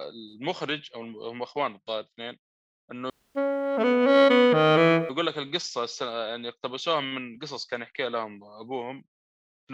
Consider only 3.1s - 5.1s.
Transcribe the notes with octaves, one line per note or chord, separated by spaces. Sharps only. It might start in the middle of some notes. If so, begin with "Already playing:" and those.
C#4
A3
B3
C#4
B3
D#3
E3